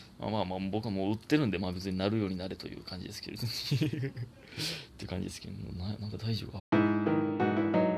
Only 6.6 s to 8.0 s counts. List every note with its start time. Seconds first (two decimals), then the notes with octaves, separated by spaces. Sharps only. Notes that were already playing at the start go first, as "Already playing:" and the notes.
6.72 G#2 E4
7.06 D#3 E4
7.40 G#2 F#4
7.57 E4
7.74 F#3 D#4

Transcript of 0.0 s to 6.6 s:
まあまあまあ僕はもう売ってるんで、まあ別になるようになれという感じですけれど って感じですけど、ななんか大丈夫？